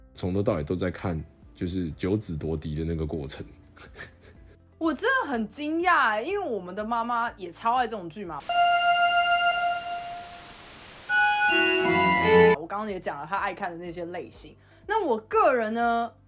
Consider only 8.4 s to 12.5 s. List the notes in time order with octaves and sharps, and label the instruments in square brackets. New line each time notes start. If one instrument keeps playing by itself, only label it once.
[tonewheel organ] F5
[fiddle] G#5 [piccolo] F#6
[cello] E4 F#4 [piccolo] F7
[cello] F#2 E3 [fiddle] F5 [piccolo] B5
[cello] F2 [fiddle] G#3 A4